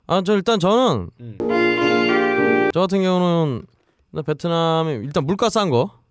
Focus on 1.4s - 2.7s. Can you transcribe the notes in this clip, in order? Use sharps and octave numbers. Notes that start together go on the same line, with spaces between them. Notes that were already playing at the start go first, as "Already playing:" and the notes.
Already playing: A#2 F3 A#3 D4 G#4
F4
A#2 F3 A#3 D4 F4 G#4
G4
A#2 F3 A#3 D4 G#4